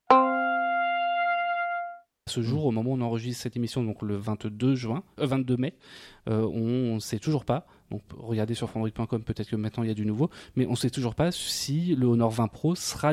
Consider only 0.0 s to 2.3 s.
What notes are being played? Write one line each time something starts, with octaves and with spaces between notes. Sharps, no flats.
C4 F5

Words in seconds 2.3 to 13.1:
ce jour mm. au moment où on enregistre cette émission donc le 22 juin 22 mai euh, on, ne sait toujours pas donc regardez sur Fandroid.com, peut-être que maintenant il y a du nouveau, mais on ne sait toujours pas si le Honor 20 Pro sera